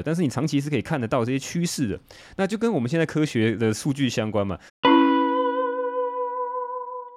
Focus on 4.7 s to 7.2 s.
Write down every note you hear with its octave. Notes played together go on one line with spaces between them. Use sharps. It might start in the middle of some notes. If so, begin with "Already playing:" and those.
C#4 E4 B4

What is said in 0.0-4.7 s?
但是你长期是可以看得到这些趋势的。那就跟我们现在科学的数据相关嘛。